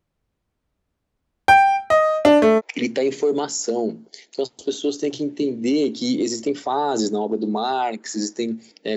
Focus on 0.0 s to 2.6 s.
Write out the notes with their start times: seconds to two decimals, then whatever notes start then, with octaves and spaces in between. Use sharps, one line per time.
1.48 G5
1.90 D#5
2.25 D4
2.42 A3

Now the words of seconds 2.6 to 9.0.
Ele está em formação. Então as pessoas têm que entender que existem fases na obra do Marx, existem é,